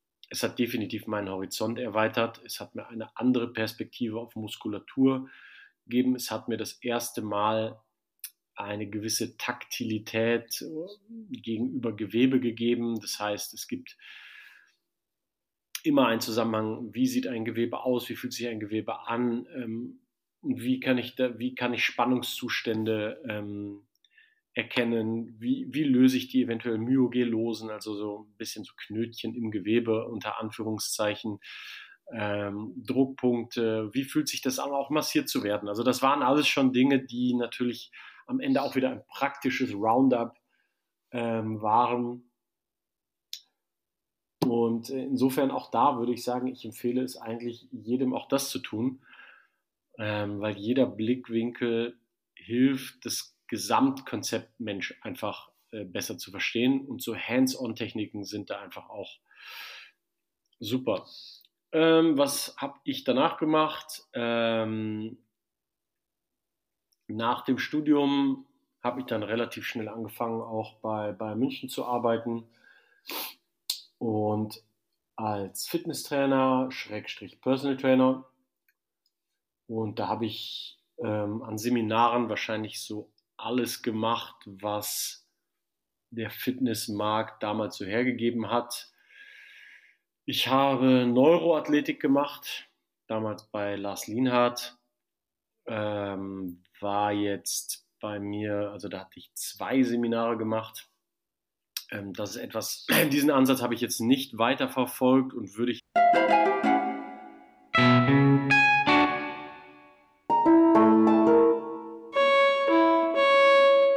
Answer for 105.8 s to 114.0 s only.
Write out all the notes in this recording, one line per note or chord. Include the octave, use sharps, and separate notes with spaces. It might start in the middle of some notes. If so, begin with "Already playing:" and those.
E5 F5
E4 C5 F5 B5
E4 F5 G#5
G4
C#4 E4 F5 F#5
B2 E5
C#3
G#5
D4 F#4
A#5
E4
A3
A5
A#4
C#5
E4
C#5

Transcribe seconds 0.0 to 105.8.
es hat definitiv meinen Horizont erweitert. Es hat mir eine andere Perspektive auf Muskulatur gegeben. Es hat mir das erste Mal eine gewisse Taktilität gegenüber Gewebe gegeben. Das heißt, es gibt immer einen Zusammenhang, wie sieht ein Gewebe aus, wie fühlt sich ein Gewebe an ähm, wie kann ich da, wie kann ich Spannungszustände ähm, erkennen, wie, wie löse ich die eventuell Myogelosen, also so ein bisschen so Knötchen im Gewebe unter Anführungszeichen, ähm, Druckpunkte, wie fühlt sich das an, auch massiert zu werden. Also das waren alles schon Dinge, die natürlich am Ende auch wieder ein praktisches Roundup ähm, waren. Und insofern auch da würde ich sagen, ich empfehle es eigentlich jedem auch das zu tun, ähm, weil jeder Blickwinkel hilft, das Gesamtkonzept Mensch einfach äh, besser zu verstehen. Und so Hands-on-Techniken sind da einfach auch super. Ähm, was habe ich danach gemacht? Ähm, nach dem Studium habe ich dann relativ schnell angefangen, auch bei, bei München zu arbeiten. Und als Fitnesstrainer, Schrägstrich Personal Trainer. Und da habe ich ähm, an Seminaren wahrscheinlich so alles gemacht, was der Fitnessmarkt damals so hergegeben hat. Ich habe Neuroathletik gemacht, damals bei Lars Lienhardt. Ähm, war jetzt bei mir, also da hatte ich zwei Seminare gemacht. Ähm, das ist etwas, diesen Ansatz habe ich jetzt nicht weiter verfolgt und würde ich